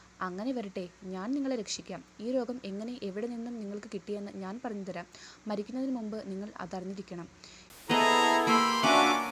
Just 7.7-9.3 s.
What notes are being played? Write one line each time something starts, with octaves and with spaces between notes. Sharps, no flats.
B3 E4 G#4 A4 C5 D#5 A#5
A#3 G4 B5 C6 E6
C#4 D4 F4 F#4 E5 F#5 G#5 D6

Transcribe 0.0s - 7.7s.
അങ്ങനെ വരട്ടെ ഞാൻ നിങ്ങളെ രക്ഷിക്കാം. ഈ രോഗം എങ്ങനെ എവിടെ നിന്നും നിങ്ങൾക്ക് കിട്ടിയെന്ന് ഞാൻ പറഞ്ഞുതരാം. മരിക്കുന്നതിന് മുമ്പ് നിങ്ങൾ അതറിഞ്ഞിരിക്കണം.